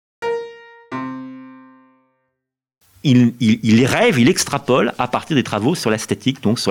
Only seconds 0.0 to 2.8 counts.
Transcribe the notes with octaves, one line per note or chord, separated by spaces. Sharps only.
A#4
C3